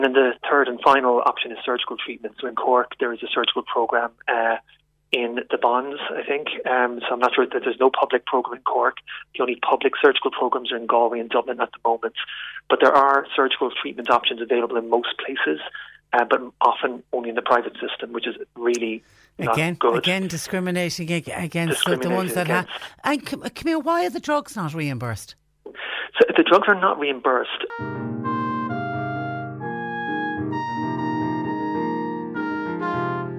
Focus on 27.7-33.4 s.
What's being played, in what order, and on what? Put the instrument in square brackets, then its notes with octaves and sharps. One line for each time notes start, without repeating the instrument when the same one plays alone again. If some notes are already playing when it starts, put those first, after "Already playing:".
Already playing: [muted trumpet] A#4
[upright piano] G#2 C3
A#2 D#3
[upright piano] A#2 D#3 [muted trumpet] C5
[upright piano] A#2
[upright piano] G#2 C3 [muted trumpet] F5
[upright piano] G#2 C3
D#3 G#3
[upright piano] F3 A#3 [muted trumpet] G#5
[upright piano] D#3 G#3
G#2 C3
[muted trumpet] A#5
[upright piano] A#2
D#3
C3 F3
[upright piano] A#2 D#3 [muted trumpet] A#5
[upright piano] D#3
C3 F3
[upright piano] D#3 G#3 [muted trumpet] A#5
[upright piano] D#3 G#3
F3 A#3
[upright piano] D#3 G#3 [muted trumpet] A#4
[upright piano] D#3 G#3
F3
[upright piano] G#3 [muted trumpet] F4
[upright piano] C3 F3